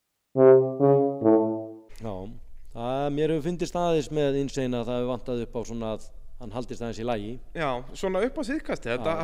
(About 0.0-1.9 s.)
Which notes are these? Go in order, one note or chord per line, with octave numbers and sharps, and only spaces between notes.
C3
C#3
A2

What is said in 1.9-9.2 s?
Já, það, mér hefur fyndist aðeins með insane að það hefur vantað upp á svona að hann haldist aðeins í lagi já, svona upp á síðkasti þetta, Já.